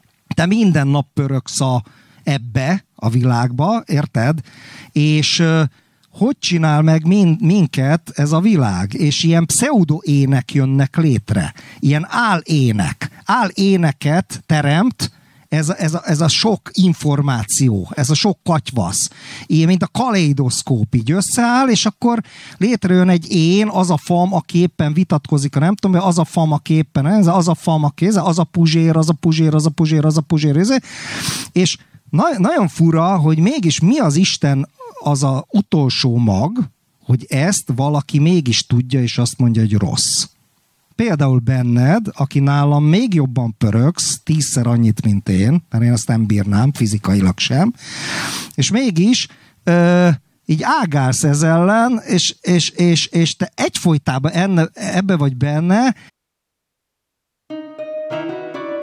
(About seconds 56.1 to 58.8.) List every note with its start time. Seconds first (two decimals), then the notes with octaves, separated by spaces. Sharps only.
57.50 D#4
57.78 D#5
58.10 D#3 E3 D#4 E4
58.29 F#4 B4
58.54 E4 F#4 D5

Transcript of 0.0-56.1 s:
te minden nap pöröksz a, ebbe, a világba, érted? És hogy csinál meg min, minket ez a világ, és ilyen pseudo ének jönnek létre, ilyen álének, áléneket teremt, ez, ez, a, ez a sok információ, ez a sok katyvasz, ilyen, mint a kaleidoszkóp így összeáll, és akkor létrejön egy én, az a fam, aki éppen vitatkozik, a nem tudom, az a fam, aki éppen, az a fam, aki ez, az a puzsér, az a puzsér, az a puzsér, az a puzsér, ez, és na, nagyon fura, hogy mégis mi az Isten az a utolsó mag, hogy ezt valaki mégis tudja, és azt mondja, hogy rossz például benned, aki nálam még jobban pöröksz, tízszer annyit, mint én, mert én azt nem bírnám, fizikailag sem, és mégis ö, így ágálsz ez ellen, és, és, és, és te egyfolytában enne, ebbe vagy benne,